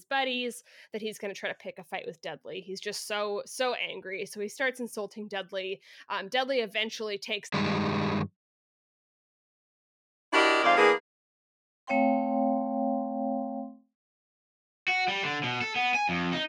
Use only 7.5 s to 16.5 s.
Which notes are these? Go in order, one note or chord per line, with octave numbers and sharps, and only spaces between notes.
G2 D#3 G3 G#3
D4 E4 F#4 G4 A#4 D#5
F2 G#2 C5 D5 F5
E3 A#3 B3 D4 G#4
A3 C4 C#5 F5 G5 C6
F#4
G3
D3
B2
A4
B3
G#5
F2
D#4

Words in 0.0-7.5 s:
buddies that he's going to try to pick a fight with Dudley. He's just so so angry, so he starts insulting Dudley. Um, Dudley eventually takes